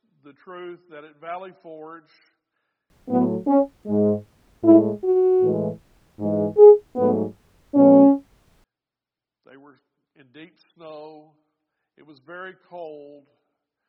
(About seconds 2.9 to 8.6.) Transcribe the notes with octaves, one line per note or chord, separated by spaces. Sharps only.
A2 F#3 A3 B3
C#4
G#2 G#3
A2 G#3 E4
F#4
A2 E3 G#3
G#2 E3 G#3
G#4
G#2 F#3 A3 B3
B2 F#3 A3 C#4